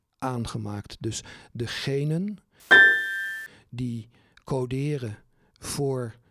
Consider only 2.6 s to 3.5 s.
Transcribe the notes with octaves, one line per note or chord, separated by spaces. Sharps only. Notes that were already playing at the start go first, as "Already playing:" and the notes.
G6 A6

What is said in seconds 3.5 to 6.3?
die coderen voor